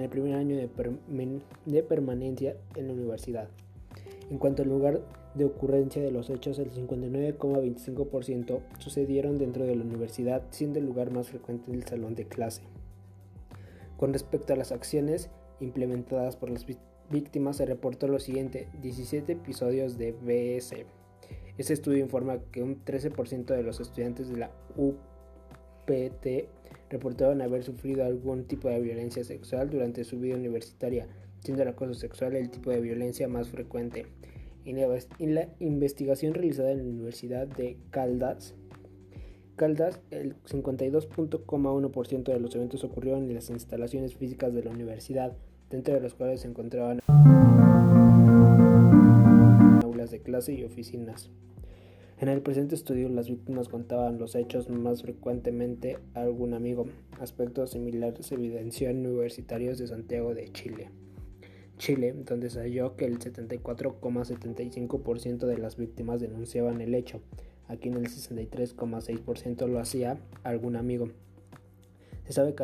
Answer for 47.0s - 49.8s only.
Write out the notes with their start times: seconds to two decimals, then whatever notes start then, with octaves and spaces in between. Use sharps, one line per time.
47.09 D3
47.25 F3 C4
47.41 A#2
47.58 F3 A#3
47.74 A#2
47.92 F3 A#3
48.09 A#2
48.25 F3 A#3
48.42 A#2
48.59 F3 A#3
48.75 A#2
48.92 G3 A#3 D4
49.08 A#2
49.25 G3 A#3 D4
49.41 A#2
49.59 G3 A#3 D4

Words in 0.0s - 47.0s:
el primer año de, de permanencia en la universidad. En cuanto al lugar de ocurrencia de los hechos, el 59,25% sucedieron dentro de la universidad, siendo el lugar más frecuente el salón de clase. Con respecto a las acciones, implementadas por las víctimas se reportó lo siguiente, 17 episodios de BS. Este estudio informa que un 13% de los estudiantes de la UPT reportaron haber sufrido algún tipo de violencia sexual durante su vida universitaria, siendo el acoso sexual el tipo de violencia más frecuente. En la investigación realizada en la Universidad de Caldas, Caldas, el 52.1% de los eventos ocurrieron en las instalaciones físicas de la universidad, dentro de los cuales se encontraban